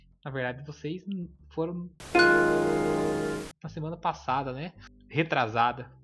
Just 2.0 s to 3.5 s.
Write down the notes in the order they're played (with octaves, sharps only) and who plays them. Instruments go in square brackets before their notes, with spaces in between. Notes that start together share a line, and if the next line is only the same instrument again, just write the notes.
[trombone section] F#2 D#3 G#3 [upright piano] F4 [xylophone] F#6 D#7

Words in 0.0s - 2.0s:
Na verdade, vocês foram